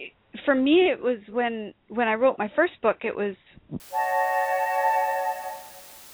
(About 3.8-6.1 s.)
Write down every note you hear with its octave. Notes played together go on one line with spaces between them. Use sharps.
C#5 D#5 F#5 A5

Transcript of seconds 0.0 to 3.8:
for me, it was when when I wrote my first book. It was